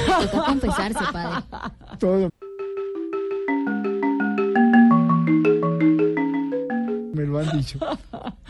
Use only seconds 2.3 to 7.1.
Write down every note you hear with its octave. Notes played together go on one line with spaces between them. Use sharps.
G4
G4
G4
E4
G4
G4
C#4
G#3
G4
C#4
G#3
G4
A#3
A#3
E3
E3
D#4
G#4
E3
D#4
G#4
C#4
C#4
B4
A#3
G#4